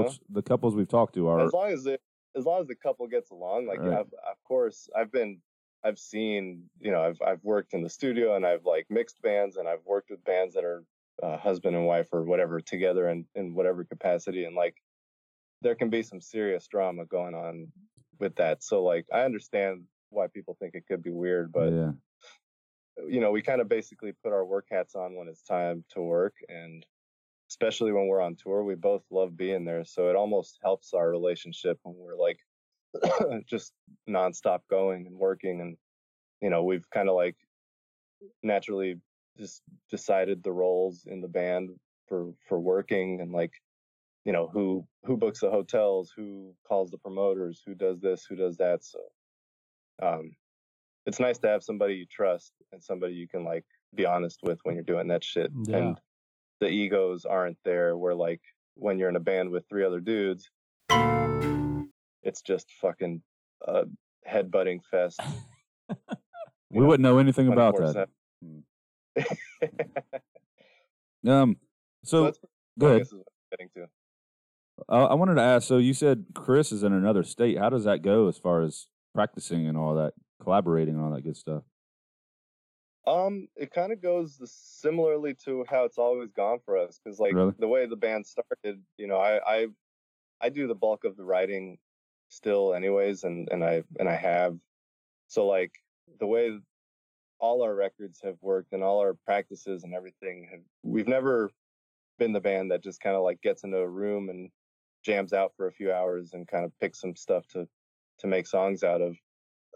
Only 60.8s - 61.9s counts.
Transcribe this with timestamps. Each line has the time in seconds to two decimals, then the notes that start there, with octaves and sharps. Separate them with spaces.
60.90 D2 A#2 A4 F5 B5 C6 B6
61.42 D4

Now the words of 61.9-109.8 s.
it's just fucking uh headbutting fest. we wouldn't know anything about that. Um, so go ahead. guess is what I'm getting to. Uh, I wanted to ask. So you said Chris is in another state. How does that go as far as practicing and all that, collaborating and all that good stuff? Um, it kind of goes the, similarly to how it's always gone for us, because like Really? the way the band started, you know, I I I do the bulk of the writing still, anyways, and and I and I have, so like the way all our records have worked and all our practices and everything have we've never been the band that just kind of like gets into a room and jams out for a few hours and kind of picks some stuff to to make songs out of.